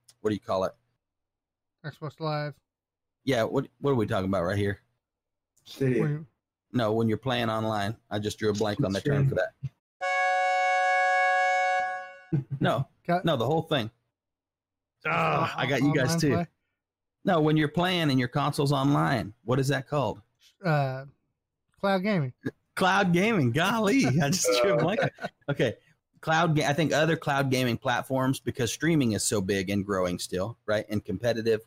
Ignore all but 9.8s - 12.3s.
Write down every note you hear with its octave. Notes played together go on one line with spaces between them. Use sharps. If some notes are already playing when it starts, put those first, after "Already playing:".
C#5 F#5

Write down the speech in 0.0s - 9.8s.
what do you call it? Xbox Live. Yeah, what what are we talking about right here? Stadia. When- No, when you're playing online, I just drew a blank on the term for that.